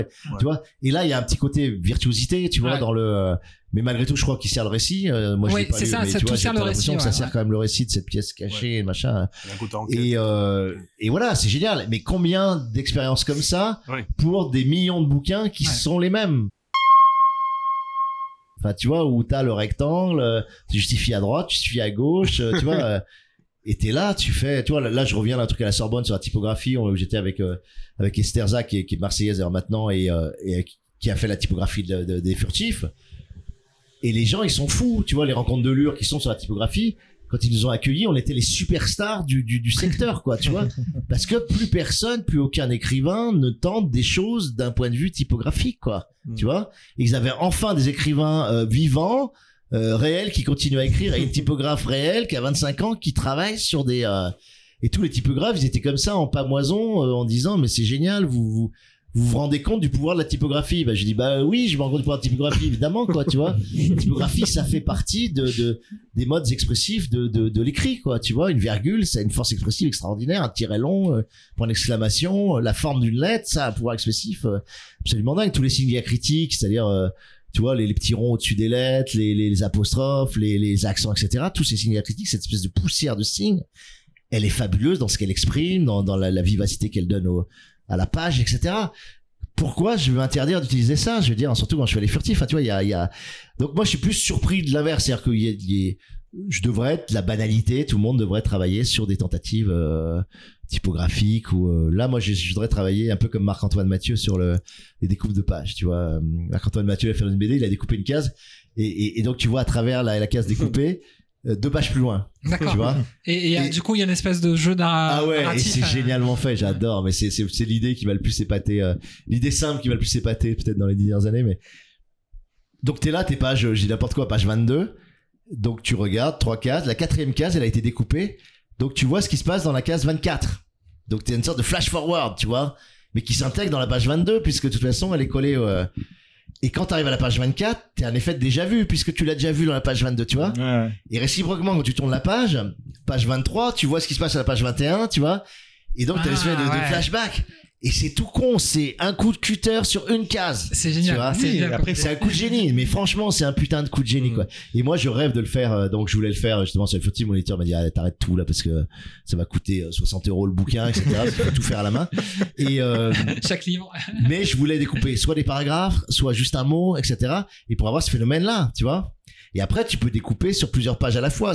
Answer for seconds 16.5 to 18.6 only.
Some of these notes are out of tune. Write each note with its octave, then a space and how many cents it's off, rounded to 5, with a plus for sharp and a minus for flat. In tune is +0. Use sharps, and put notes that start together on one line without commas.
C6 +40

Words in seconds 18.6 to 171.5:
Enfin, tu vois, où t'as le rectangle, euh, tu justifies à droite, tu justifies à gauche, euh, tu vois. euh, Et t'es là, tu fais, tu vois, là, là, je reviens d'un truc à la Sorbonne sur la typographie. J'étais avec euh, avec Esther Zah, qui est, qui est marseillaise d'ailleurs maintenant et, euh, et qui a fait la typographie de- de- des furtifs. Et les gens, ils sont fous, tu vois, les rencontres de Lure qui sont sur la typographie. Quand ils nous ont accueillis, on était les superstars du, du, du secteur, quoi, tu vois. Parce que plus personne, plus aucun écrivain ne tente des choses d'un point de vue typographique, quoi. Mm. Tu vois Ils avaient enfin des écrivains euh, vivants, euh, réels, qui continuent à écrire, et une typographe réelle qui a 25 ans, qui travaille sur des... euh, Et tous les typographes, ils étaient comme ça, en pamoison, euh, en disant, mais c'est génial, vous... vous vous vous rendez compte du pouvoir de la typographie? Bah je dis bah oui je me rends compte du pouvoir de la typographie évidemment quoi tu vois. La typographie ça fait partie de, de des modes expressifs de de, de l'écrit quoi tu vois. Une virgule ça a une force expressive extraordinaire un tiret long euh, point d'exclamation euh, la forme d'une lettre ça a un pouvoir expressif euh, absolument dingue. Tous les signes diacritiques c'est-à-dire euh, tu vois les, les petits ronds au-dessus des lettres les, les, les apostrophes les, les accents etc tous ces signes diacritiques cette espèce de poussière de signes elle est fabuleuse dans ce qu'elle exprime dans, dans la, la vivacité qu'elle donne au, à la page etc pourquoi je vais m'interdire d'utiliser ça? Je veux dire surtout quand je fais les furtifs enfin, tu vois il y a, y a donc moi je suis plus surpris de l'inverse c'est-à-dire qu'il y a, y a- je devrais être la banalité tout le monde devrait travailler sur des tentatives euh, typographiques ou euh, là moi je, voudrais travailler un peu comme Marc-Antoine Mathieu sur le les découpes de pages tu vois Euh, Marc-Antoine Mathieu a fait une BD il a découpé une case et, donc tu vois à travers la, case découpée deux pages plus loin tu D'accord. vois Et, et, euh, Et- du coup, il y a une espèce de jeu d'un ah ouais, et narratif, c'est euh, génialement fait, j'adore. Mais c'est c'est c'est l'idée qui m'a le plus épaté, euh, l'idée simple qui m'a le plus épaté peut-être dans les dix dernières années. Mais donc t'es là, t'es page, je dis n'importe quoi, page 22. Donc tu regardes trois cases. La quatrième case, elle a été découpée. Donc tu vois ce qui se passe dans la case 24. Donc t'es une sorte de flash forward, tu vois, mais qui s'intègre dans la page 22 puisque de toute façon elle est collée. euh, Et quand t'arrives à la page 24, t'es un effet de déjà vu puisque tu l'as déjà vu dans la page 22, tu vois. Ouais. Et réciproquement, quand tu tournes la page, page 23, tu vois ce qui se passe à la page 21, tu vois. Et donc, t'as Ah, l'espèce de, de ouais. flashback. Et c'est tout con, c'est un coup de cutter sur une case. C'est génial. c'est oui, génial après, C'est un coup de génie, mais franchement, c'est un putain de coup de génie, Mm. quoi. Et moi, je rêve de le faire, euh, donc je voulais le faire justement sur le footing. Mon éditeur m'a dit, ah, t'arrêtes tout là parce que ça va coûter euh, 60 euros le bouquin, etc. parce qu'il faut tout faire à la main. Et euh, chaque livre. mais je voulais découper soit des paragraphes, soit juste un mot, etc. Et pour avoir ce phénomène-là, tu vois. Et après, tu peux découper sur plusieurs pages à la fois.